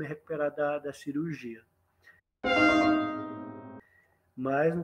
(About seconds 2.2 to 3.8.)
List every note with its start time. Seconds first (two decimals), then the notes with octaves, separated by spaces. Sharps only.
2.44 C4 F5
2.56 D#4
2.69 D#4
2.81 D#4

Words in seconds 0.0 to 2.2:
me recuperar da, da cirurgia.